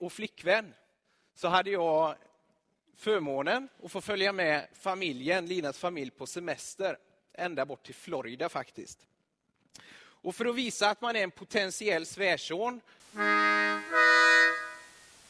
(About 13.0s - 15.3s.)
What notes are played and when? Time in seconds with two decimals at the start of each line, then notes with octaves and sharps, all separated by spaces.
13.15 G#3 D#4 G#4
13.90 E4 B4 D#5